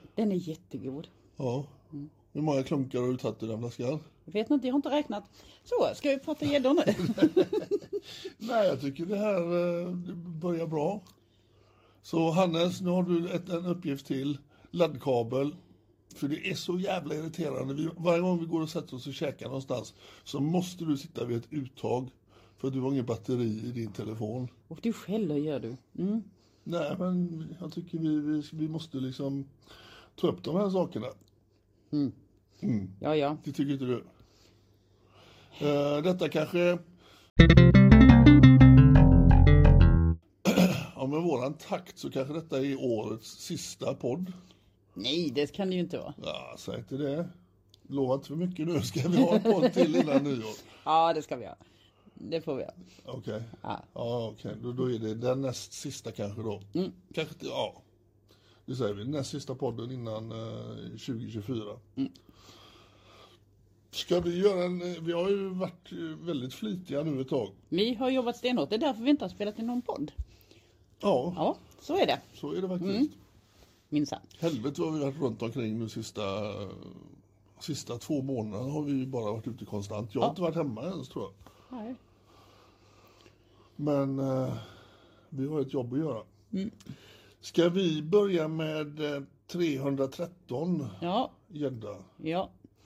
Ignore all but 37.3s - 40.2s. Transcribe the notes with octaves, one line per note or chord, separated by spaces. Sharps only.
C2 E3
E3
C3 F3
C3 G3
C2 A3
C4
C2 A#3
C3 D4
C3 C4
C2 C4
D3
F1
E2
F1
D3
F1
E2